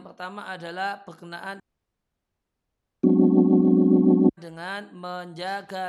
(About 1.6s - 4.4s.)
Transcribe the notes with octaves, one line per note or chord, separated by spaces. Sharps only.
F#3 G#3 B3 C4 D4 F#4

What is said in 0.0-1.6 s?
pertama adalah berkenaan